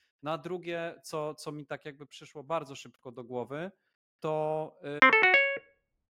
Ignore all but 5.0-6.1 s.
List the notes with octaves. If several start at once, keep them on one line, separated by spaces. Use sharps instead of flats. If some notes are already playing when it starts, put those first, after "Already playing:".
C4
A4
F#4
C#5